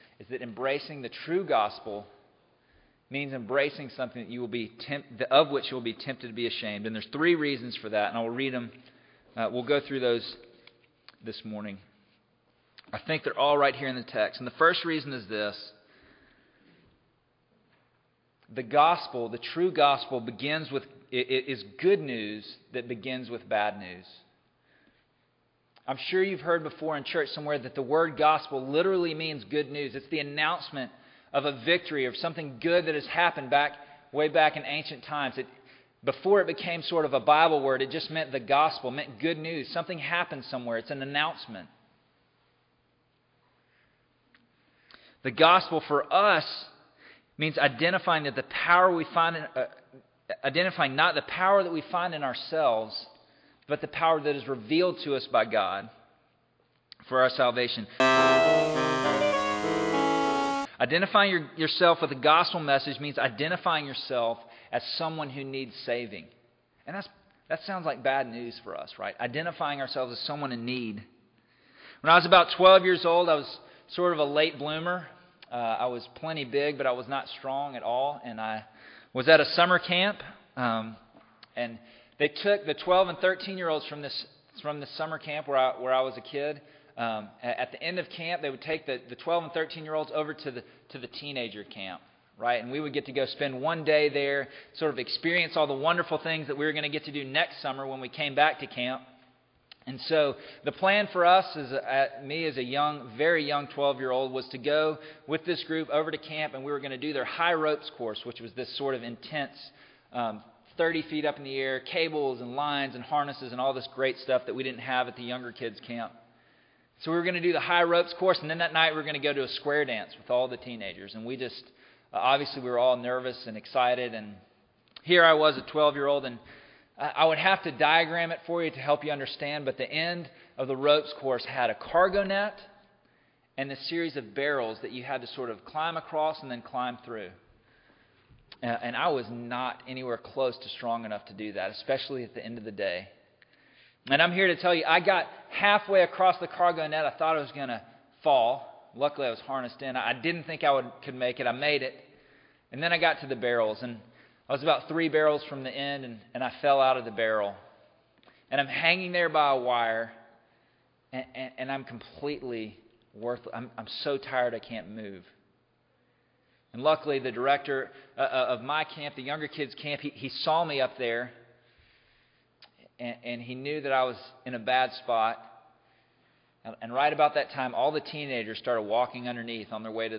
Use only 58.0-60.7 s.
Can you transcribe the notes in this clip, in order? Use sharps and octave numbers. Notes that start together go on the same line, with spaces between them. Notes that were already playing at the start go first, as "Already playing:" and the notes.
Already playing: C3 E5
E2
D#3
C3
G#2 D5
C#5
D5
G#2 C#5
E3 A4
C#4
E2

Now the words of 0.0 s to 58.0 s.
is that embracing the true gospel means embracing something that you will be temp- of which you will be tempted to be ashamed. And there's three reasons for that, and I'll read them. Uh, we'll go through those this morning. I think they're all right here in the text. And the first reason is this the gospel, the true gospel, begins with, it is good news that begins with bad news. I'm sure you've heard before in church somewhere that the word gospel literally means good news. It's the announcement of a victory or something good that has happened back way back in ancient times. It, before it became sort of a Bible word, it just meant the gospel, meant good news. Something happened somewhere. It's an announcement. The gospel for us means identifying that the power we find in, uh, identifying not the power that we find in ourselves, but the power that is revealed to us by God for our salvation.